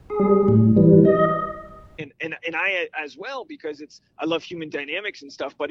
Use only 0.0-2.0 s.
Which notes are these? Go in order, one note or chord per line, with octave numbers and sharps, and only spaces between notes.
G#4
G3
A2
E3 G3
D#5